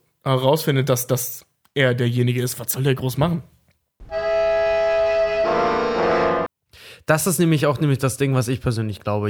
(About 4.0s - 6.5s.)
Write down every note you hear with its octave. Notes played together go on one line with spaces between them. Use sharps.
G#4 E5 G#5
E2 G2 A3 A#3 F4
F#2 E3 F3